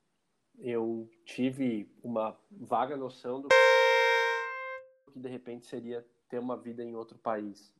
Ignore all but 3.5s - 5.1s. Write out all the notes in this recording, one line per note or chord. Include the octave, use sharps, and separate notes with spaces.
A#4 C5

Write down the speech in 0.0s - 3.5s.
eu tive uma vaga noção do